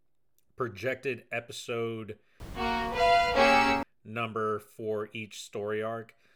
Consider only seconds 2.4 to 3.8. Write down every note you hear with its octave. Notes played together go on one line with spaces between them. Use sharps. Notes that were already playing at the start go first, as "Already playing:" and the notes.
A#3 F#4
B4 F5
A#3 C#4 G4 G#4 E6 C#7